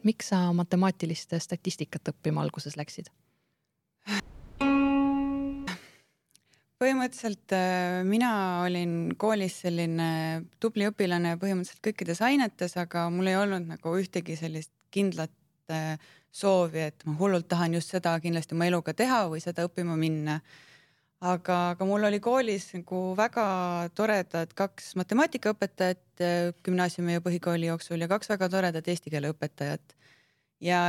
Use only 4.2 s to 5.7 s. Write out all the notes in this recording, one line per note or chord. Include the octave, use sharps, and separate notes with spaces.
C#4